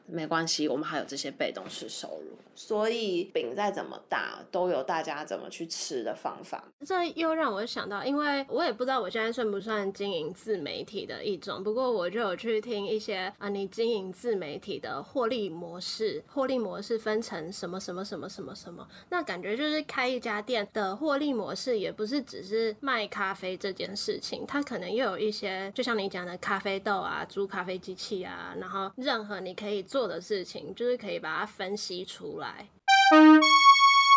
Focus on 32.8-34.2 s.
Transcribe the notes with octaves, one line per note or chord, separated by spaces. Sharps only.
G5
D#4
C#6